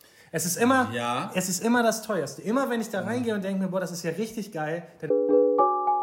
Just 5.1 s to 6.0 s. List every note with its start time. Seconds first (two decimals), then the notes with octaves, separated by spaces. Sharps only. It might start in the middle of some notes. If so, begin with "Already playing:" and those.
Already playing: D4 G#4 B4
5.29 D4 G#4 B4
5.58 F#4 C#5 G#5 D6
5.87 G#5